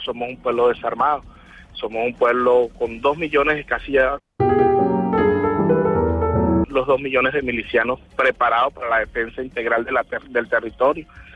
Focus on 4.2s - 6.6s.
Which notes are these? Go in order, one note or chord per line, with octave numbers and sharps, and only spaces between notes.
B2 G4
G#4
G4
F#3 A#3 C#4
A4
G2 G#4
A4
E3 G3
B4
A4
E2 A#4
A4
B2 F#3 A3
E4